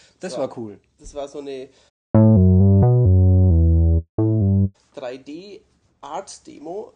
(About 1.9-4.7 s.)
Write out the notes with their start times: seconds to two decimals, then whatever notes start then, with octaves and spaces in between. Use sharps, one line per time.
2.15 A2
2.36 F#2
2.60 G2
2.82 B2
3.05 F#2
3.50 E2
4.18 A2
4.41 G2